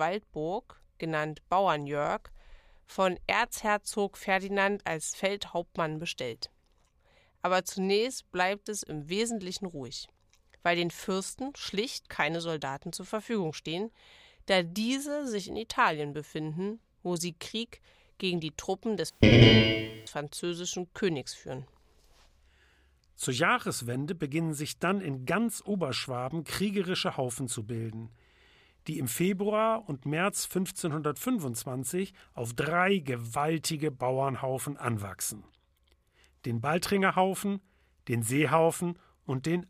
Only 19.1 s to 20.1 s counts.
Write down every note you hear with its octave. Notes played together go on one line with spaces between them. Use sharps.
G#2
A#2
A2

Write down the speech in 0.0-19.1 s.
Waldburg, genannt Bauernjörg, von Erzherzog Ferdinand als Feldhauptmann bestellt. Aber zunächst bleibt es im Wesentlichen ruhig, weil den Fürsten schlicht keine Soldaten zur Verfügung stehen, da diese sich in Italien befinden, wo sie Krieg gegen die Truppen des